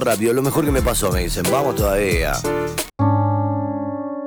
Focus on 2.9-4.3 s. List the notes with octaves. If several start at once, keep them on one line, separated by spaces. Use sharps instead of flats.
G#2 C#4 D4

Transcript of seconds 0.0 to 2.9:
rápido. Lo mejor que me pasó, me dicen. Vamos todavía.